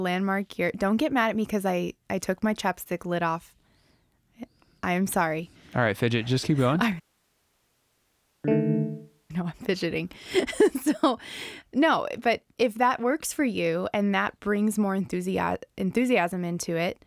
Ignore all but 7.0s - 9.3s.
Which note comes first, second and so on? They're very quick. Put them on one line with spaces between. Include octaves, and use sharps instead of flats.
D3 A3 D#3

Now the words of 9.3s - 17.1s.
know I'm fidgeting. so, no, but if that works for you and that brings more enthusiasm enthusiasm into it,